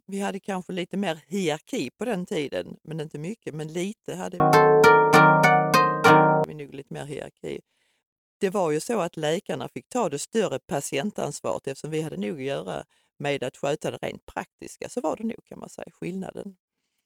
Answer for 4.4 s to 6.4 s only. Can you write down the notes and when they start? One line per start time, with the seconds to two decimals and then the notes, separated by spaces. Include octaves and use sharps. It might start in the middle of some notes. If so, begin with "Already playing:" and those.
Already playing: D#3 F#3 C4 F#4
4.53 A4 C5
4.84 A#4 D5
5.13 D#3 F#3 C4 A#4 D5
5.43 D5 F#5
5.74 C5 D#5
6.04 D#3 F#3 C4 A#4 D5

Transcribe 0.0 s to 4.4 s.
Vi hade kanske lite mer hierarki på den tiden, men inte mycket, men lite hade